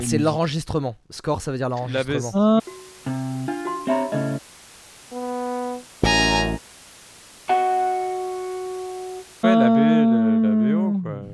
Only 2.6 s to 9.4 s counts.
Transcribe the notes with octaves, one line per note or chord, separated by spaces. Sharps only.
F#4
C3
D4 F4
F#4 C6
C4 G4 C#5 E5 A#5 B5
A2 C#3 C#4 D#5
B3
A1 F#2 G#5 A#5
F#4 D#5 F#5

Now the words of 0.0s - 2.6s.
C'est l'enregistrement. Score ça veut dire l'enregistrement.